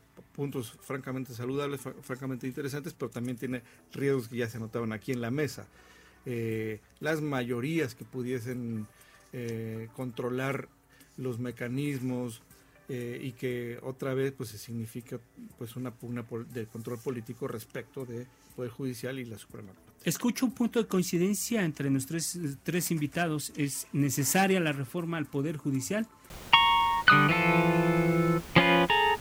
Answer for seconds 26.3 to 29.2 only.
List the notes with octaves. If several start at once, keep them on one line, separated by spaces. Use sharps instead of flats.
A#5 C#6
D3 G3 D#6 F#6
E3 F3 F4 A4
F3 C#4 F4 B4
G#4 A4 A#5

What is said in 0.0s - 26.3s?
puntos francamente saludables, francamente interesantes, pero también tiene riesgos que ya se anotaban aquí en la mesa. Eh, las mayorías que pudiesen eh, controlar los mecanismos, eh, y que otra vez pues se significa pues una pugna de control político respecto de poder judicial y la Suprema Corte. Escucho un punto de coincidencia entre nuestros tres, invitados. Es necesaria la reforma al poder judicial.